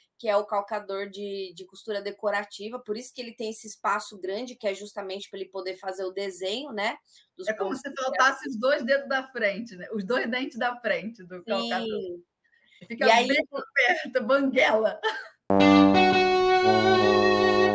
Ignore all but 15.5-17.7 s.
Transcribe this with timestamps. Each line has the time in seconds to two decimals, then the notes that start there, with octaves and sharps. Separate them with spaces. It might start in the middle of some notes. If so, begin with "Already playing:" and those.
Already playing: G2
15.60 D4
15.95 F#4
16.13 F#4
16.64 A2
16.99 G#2